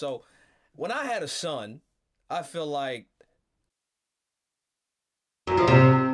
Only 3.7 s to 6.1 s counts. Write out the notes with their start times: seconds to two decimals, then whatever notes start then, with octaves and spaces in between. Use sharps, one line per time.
5.47 F#2
5.57 F3
5.68 C3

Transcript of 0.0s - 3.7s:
So, when I had a son, I feel like